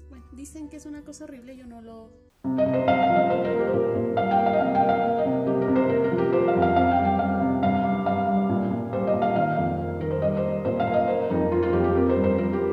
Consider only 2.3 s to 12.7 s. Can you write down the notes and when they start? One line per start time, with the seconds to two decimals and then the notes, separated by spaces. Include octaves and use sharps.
2.44 C3
2.58 D#5
2.66 C3
2.73 C5
2.88 C3 F5
3.03 F5
3.10 F3
3.16 D#5
3.30 A#3 C5
3.45 A#4
3.53 A#3
3.59 G4
3.67 C5
3.73 A#2 A#4
3.95 A#2 C5
4.17 G3 F5
4.31 G5
4.39 A#3
4.46 F5
4.53 D#5
4.60 C3 F5
4.75 G5
4.82 A#3
4.89 F5
5.04 A#3
5.18 D#5
5.25 C3
5.47 C3 G4
5.62 A#4
5.68 C3
5.76 C5
5.89 A#3 A#4
6.04 A#4
6.12 F3
6.18 G4
6.33 F3 C5
6.48 F5
6.55 F2
6.62 F5
6.76 C4 F5
6.91 G5
6.98 G3
7.05 G5
7.19 G3 F5
7.41 C3
7.62 G2 F5
7.84 G3
8.06 G2 F5
8.28 G3
8.49 A#2
8.71 A#2
8.93 G3 C5
9.07 D#5
9.14 A#2
9.22 F5
9.36 D#3 F5
9.58 F2
9.79 A#3
10.00 D#3 A#4
10.11 C5
10.22 G3 D#5
10.37 C5
10.44 A#3
10.65 A#2 C5
10.80 F5
10.87 A#3
10.94 D#5
11.08 A#3 C5
11.30 F2 D#4
11.51 A#3 F4
11.62 F4
11.73 F2 G4
11.84 G4
11.95 C4 A#4
12.09 C5
12.17 G2
12.24 C5
12.38 F3 A#4
12.53 G4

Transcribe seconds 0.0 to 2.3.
Bueno, dicen que es una cosa horrible, yo no lo,